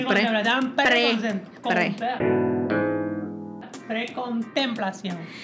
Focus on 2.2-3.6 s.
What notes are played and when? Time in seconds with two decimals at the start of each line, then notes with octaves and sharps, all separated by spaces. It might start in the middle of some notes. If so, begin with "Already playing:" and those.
Already playing: G#2 B2 D3 E3 B3
2.70 G#2 E3 G#3 D4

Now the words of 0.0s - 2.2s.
Ni pre, contemplación, pre,